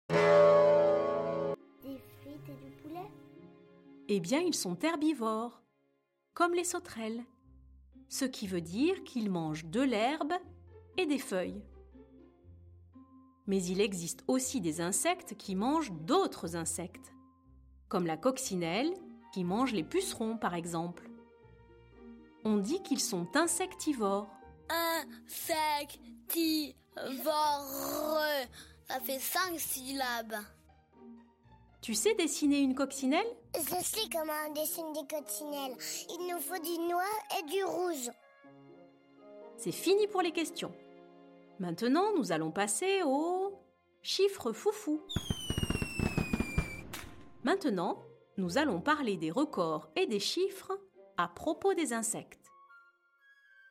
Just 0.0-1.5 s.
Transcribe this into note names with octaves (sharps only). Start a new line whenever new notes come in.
E2 A2